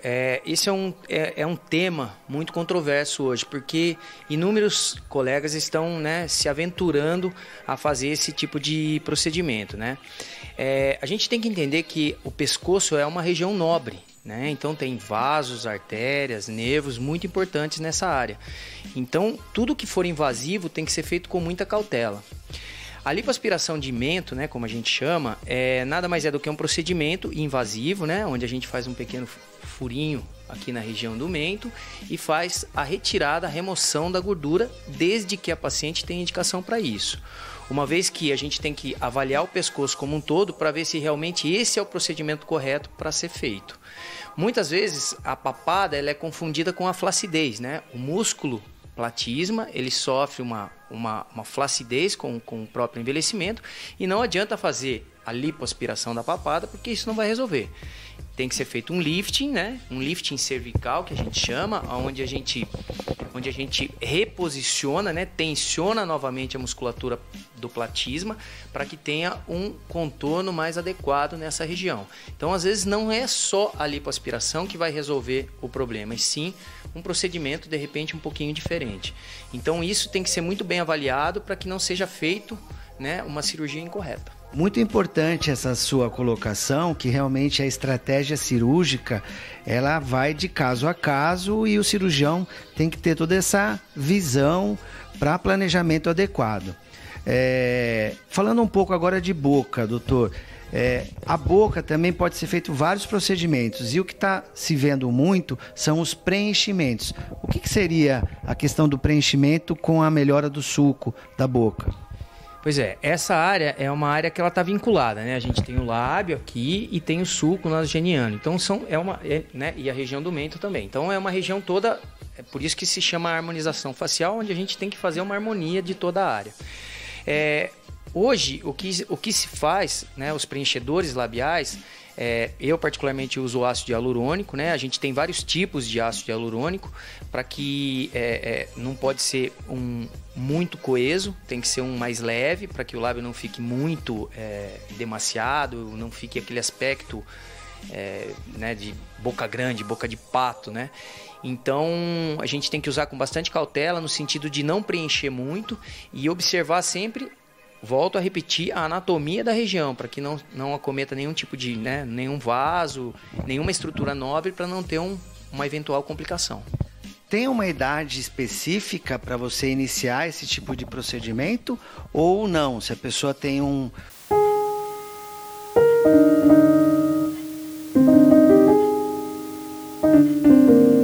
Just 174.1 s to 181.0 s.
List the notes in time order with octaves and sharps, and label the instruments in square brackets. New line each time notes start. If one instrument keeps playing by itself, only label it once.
[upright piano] G#4
A#4
D#4
D4
D4
D#4
C4
D#4
D4
D#4
G4
G#4
D#4
D4
D4
C4
A#3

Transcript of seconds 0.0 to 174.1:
É, esse é um, é, é, um tema muito controverso hoje, porque inúmeros colegas estão né, se aventurando a fazer esse tipo de procedimento. Né? É, a gente tem que entender que o pescoço é uma região nobre, né? então tem vasos, artérias, nervos muito importantes nessa área. Então, tudo que for invasivo tem que ser feito com muita cautela. A lipoaspiração de mento, né, como a gente chama, é nada mais é do que um procedimento invasivo, né, onde a gente faz um pequeno furinho aqui na região do mento e faz a retirada, a remoção da gordura, desde que a paciente tenha indicação para isso. Uma vez que a gente tem que avaliar o pescoço como um todo para ver se realmente esse é o procedimento correto para ser feito. Muitas vezes a papada ela é confundida com a flacidez, né? O músculo platisma, ele sofre uma, uma, uma flacidez com, com o próprio envelhecimento e não adianta fazer a lipoaspiração da papada porque isso não vai resolver tem que ser feito um lifting, né? Um lifting cervical que a gente chama, onde a gente, onde a gente reposiciona, né? Tensiona novamente a musculatura do platisma para que tenha um contorno mais adequado nessa região. Então, às vezes não é só a lipoaspiração que vai resolver o problema, e sim um procedimento de repente um pouquinho diferente. Então, isso tem que ser muito bem avaliado para que não seja feito, né, uma cirurgia incorreta. Muito importante essa sua colocação, que realmente a estratégia cirúrgica ela vai de caso a caso e o cirurgião tem que ter toda essa visão para planejamento adequado. É, falando um pouco agora de boca, doutor, é, a boca também pode ser feito vários procedimentos e o que está se vendo muito são os preenchimentos. O que, que seria a questão do preenchimento com a melhora do suco da boca? Pois é, essa área é uma área que ela está vinculada, né? A gente tem o lábio aqui e tem o sulco nasogeniano. Então são é uma, é, né? E a região do mento também. Então é uma região toda, é por isso que se chama harmonização facial, onde a gente tem que fazer uma harmonia de toda a área. É, hoje o que, o que se faz, né? Os preenchedores labiais é, eu particularmente uso ácido hialurônico, né? A gente tem vários tipos de ácido hialurônico para que é, é, não pode ser um muito coeso, tem que ser um mais leve para que o lábio não fique muito é, demasiado, não fique aquele aspecto é, né, de boca grande, boca de pato, né? Então a gente tem que usar com bastante cautela no sentido de não preencher muito e observar sempre volto a repetir a anatomia da região para que não, não acometa nenhum tipo de né, nenhum vaso, nenhuma estrutura nobre para não ter um, uma eventual complicação. Tem uma idade específica para você iniciar esse tipo de procedimento ou não? Se a pessoa tem um,